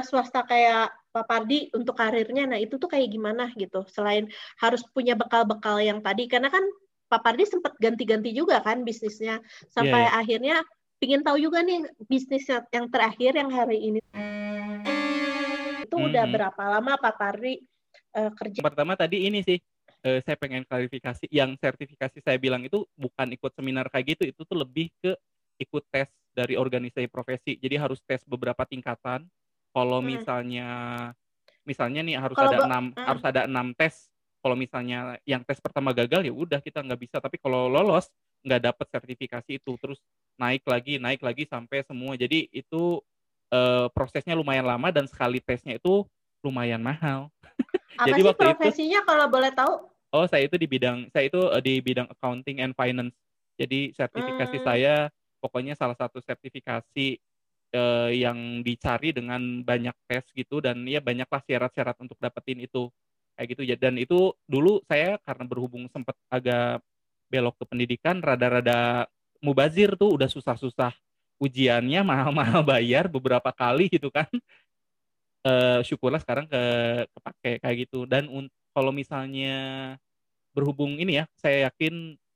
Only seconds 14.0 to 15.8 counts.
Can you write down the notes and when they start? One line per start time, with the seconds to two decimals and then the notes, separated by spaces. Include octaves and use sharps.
14.13 G#3
14.85 C#4 D4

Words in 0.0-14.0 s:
swasta kayak Pak Pardi untuk karirnya, nah itu tuh kayak gimana gitu? Selain harus punya bekal-bekal yang tadi, karena kan Pak Pardi sempat ganti-ganti juga kan bisnisnya, sampai yeah, yeah. akhirnya pingin tahu juga nih bisnis yang terakhir yang hari ini